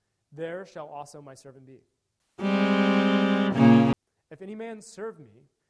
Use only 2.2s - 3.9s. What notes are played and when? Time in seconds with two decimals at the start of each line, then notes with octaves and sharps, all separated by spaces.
2.41 G3 G#3 C4
3.53 A#2 C#3 A#3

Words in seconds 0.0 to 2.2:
there shall also my servant be.